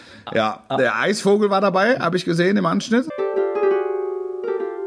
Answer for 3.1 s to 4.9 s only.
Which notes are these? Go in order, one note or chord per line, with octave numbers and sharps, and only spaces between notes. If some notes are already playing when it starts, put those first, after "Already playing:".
Already playing: C5 D5
G4 A4
F4 G4
G#4
G4
F#4 G#4
G4 A4 A#4
F4 G4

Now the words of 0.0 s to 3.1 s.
Ja, der Eisvogel war dabei, habe ich gesehen im Anschnitt.